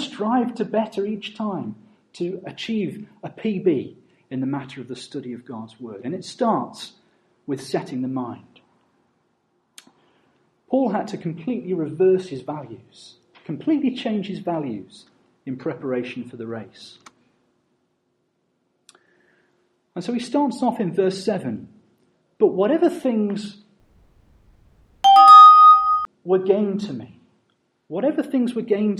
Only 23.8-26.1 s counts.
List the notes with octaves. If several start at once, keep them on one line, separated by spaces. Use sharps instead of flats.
G5
D#6
D#6